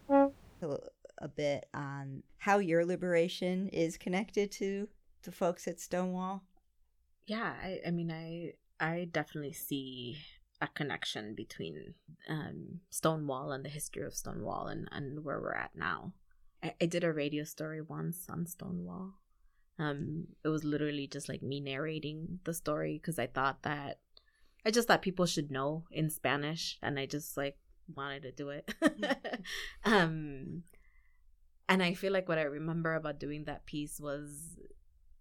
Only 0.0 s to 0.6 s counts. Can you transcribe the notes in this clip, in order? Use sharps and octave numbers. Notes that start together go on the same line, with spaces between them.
C#4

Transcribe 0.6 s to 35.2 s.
a, a bit on how your liberation is connected to the folks at Stonewall? Yeah, I, I mean, I I definitely see a connection between um, Stonewall and the history of Stonewall and, and where we're at now. I, I did a radio story once on Stonewall. Um, it was literally just like me narrating the story because I thought that I just thought people should know in Spanish, and I just like wanted to do it. um, and I feel like what I remember about doing that piece was